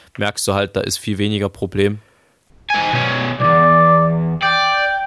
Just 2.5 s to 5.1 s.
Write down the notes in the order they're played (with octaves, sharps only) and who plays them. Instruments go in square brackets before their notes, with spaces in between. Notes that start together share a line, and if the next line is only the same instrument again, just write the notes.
[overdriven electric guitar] D#3 G#5
B2 C#4
[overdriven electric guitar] B1 E2 [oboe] D5
[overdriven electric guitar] D5 [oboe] G5